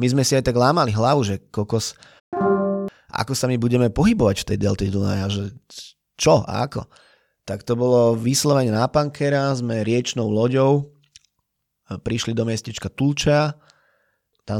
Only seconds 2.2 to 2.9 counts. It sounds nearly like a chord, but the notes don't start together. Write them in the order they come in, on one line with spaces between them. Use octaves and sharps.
F4 G4 G3